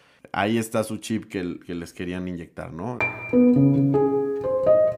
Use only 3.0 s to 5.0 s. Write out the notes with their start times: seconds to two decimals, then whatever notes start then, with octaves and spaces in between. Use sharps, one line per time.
3.01 D7
3.33 B3
3.56 C#3
3.76 C#3
3.94 G#4
4.44 C5
4.66 D#5